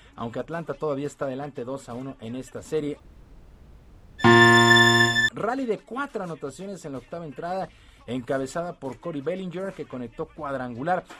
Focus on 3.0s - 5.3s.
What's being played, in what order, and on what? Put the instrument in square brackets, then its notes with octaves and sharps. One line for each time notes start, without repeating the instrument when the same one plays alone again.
[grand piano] A#2 [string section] A6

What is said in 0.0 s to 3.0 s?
Aunque Atlanta todavía está adelante 2 a 1 en esta serie.